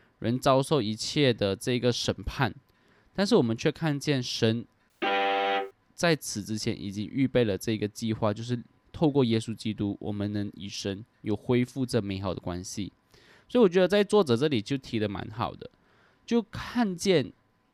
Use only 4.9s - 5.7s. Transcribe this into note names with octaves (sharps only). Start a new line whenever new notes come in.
G4 B4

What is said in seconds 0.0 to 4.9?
人遭受一切的这个审判，但是我们却看见神